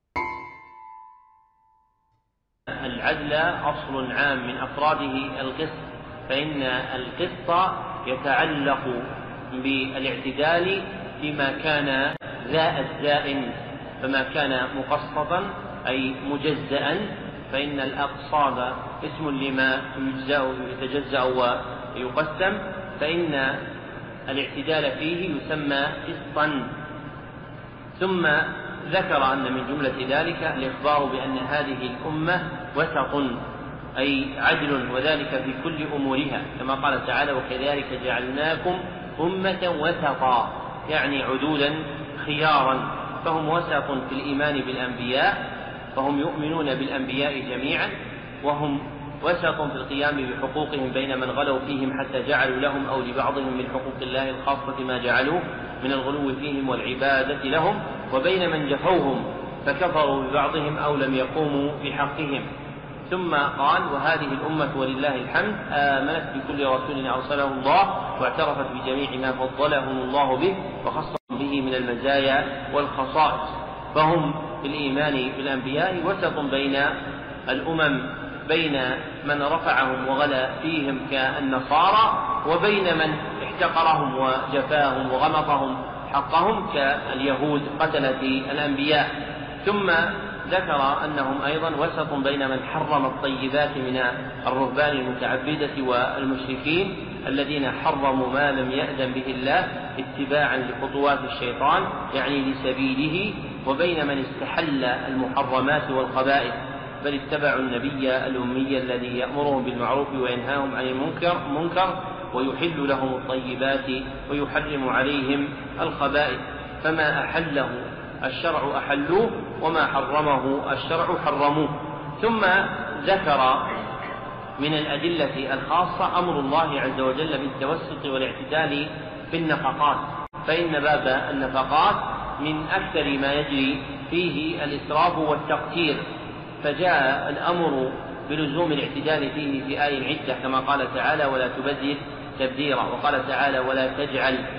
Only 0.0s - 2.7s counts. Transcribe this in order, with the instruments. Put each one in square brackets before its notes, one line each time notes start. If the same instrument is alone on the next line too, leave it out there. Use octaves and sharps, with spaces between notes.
[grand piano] A5 B5 C6 C7 C#7